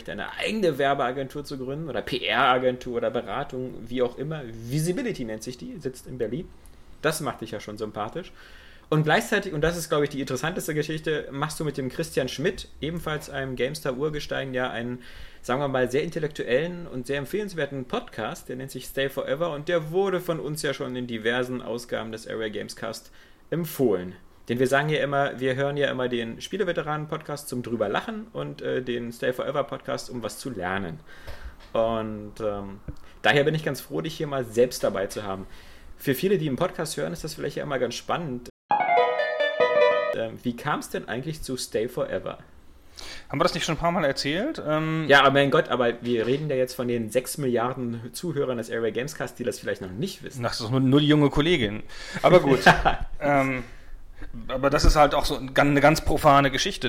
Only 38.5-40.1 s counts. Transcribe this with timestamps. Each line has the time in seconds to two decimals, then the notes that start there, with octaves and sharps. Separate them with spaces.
38.71 G#5
38.80 F#5
38.88 F5
38.97 B4 D#5
39.19 D5
39.40 D5
39.60 B4 D#5
39.76 D5
39.81 B4
39.91 D#5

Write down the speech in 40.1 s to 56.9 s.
Äh, wie kam es denn eigentlich zu Stay Forever? Haben wir das nicht schon ein paar Mal erzählt? Ähm, Ja, aber mein Gott, aber wir reden ja jetzt von den 6 Milliarden Zuhörern des Area Gamescast, die das vielleicht noch nicht wissen. Das ist nur, nur die junge Kollegin. Aber gut. ähm, aber das ist halt auch so eine ganz profane Geschichte.